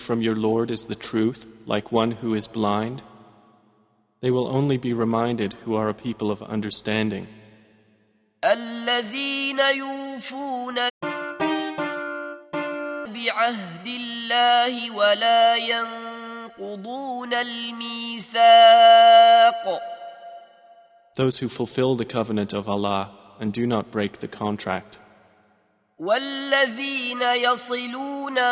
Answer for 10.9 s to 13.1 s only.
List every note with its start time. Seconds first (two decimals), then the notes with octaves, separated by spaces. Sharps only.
11.02 D4 F4
11.40 D#4 G4
11.78 D4 F4
12.53 D4 F4